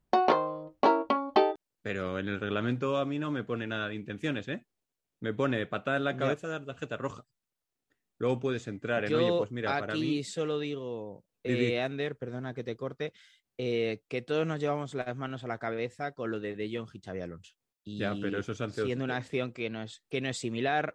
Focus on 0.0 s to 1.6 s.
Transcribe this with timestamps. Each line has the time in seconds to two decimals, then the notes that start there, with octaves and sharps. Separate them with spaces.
0.13 F#4
0.28 D#3 E4 C5
0.83 C#4 E4 A#4
1.10 C#4
1.36 D#4 G4 A4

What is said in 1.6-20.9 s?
pero en el reglamento a mí no me pone nada de intenciones, ¿eh? Me pone patada en la cabeza, dar tarjeta roja. Luego puedes entrar en, Yo oye, pues mira, para aquí mí. solo digo, Di, di. eh, Ander, perdona que te corte, eh, que todos nos llevamos las manos a la cabeza con lo de De Jong y Xavi Alonso. Y Ya, pero eso es siendo una acción que no, es, que no es similar,